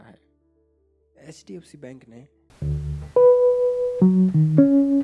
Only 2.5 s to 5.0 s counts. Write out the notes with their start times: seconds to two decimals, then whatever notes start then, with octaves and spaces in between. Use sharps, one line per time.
2.62 D2
3.16 B4
4.02 F#3
4.34 D#3
4.58 C#4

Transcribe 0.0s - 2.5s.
है। एचडीएफसी बैंक ने